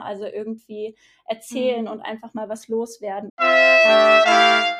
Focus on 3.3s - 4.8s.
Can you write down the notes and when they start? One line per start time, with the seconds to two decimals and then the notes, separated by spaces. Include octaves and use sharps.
3.41 C4 F4 E5
3.83 A3 D4 G4
4.26 A3 E4 G4 F5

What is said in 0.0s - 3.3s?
Also irgendwie erzählen mhm. und einfach mal was loswerden.